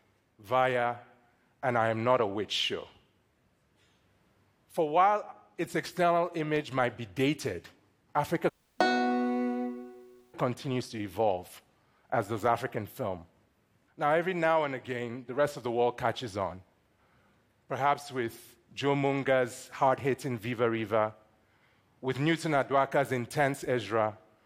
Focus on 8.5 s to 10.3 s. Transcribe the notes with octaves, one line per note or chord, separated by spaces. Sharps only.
B3 F#4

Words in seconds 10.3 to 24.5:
continues to evolve as does African film. Now, every now and again, the rest of the world catches on. Perhaps with Djo Munga's hard hitting Viva Riva, with Newton Aduaka's intense Ezra,